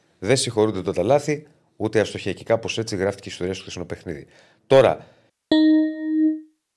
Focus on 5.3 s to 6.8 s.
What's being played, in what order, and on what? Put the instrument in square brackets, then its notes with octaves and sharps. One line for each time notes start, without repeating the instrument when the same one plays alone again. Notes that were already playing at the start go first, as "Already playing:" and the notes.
[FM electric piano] D#4